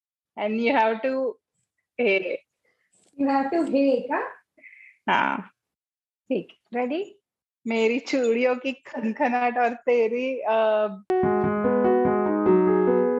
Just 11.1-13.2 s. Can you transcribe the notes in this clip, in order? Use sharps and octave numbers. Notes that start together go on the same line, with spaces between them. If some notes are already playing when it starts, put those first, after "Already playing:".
Already playing: F#4
G#3
G#3
B3
F#4
G#3
D#4
F#3
G#4
B3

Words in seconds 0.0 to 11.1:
अँड यू हॅव टू हे. यू हॅव टू हे का? हा. ठीक. रेडी मेरी चूड़ियों की खनखनाट और तेरी